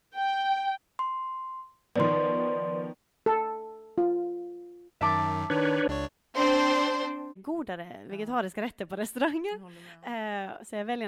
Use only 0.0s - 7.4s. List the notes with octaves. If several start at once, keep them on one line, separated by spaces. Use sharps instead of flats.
G5
C6
D#3 F3 B3 D5 C6
A4
F4
F#2 D#3 E5 A5 D6
D#3 D4 B4 C#5
C#2 D4 C#5
C4 D4 C5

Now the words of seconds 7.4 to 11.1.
godare vegetariska rätter på restauranger. Jag. Eh, så jag väljer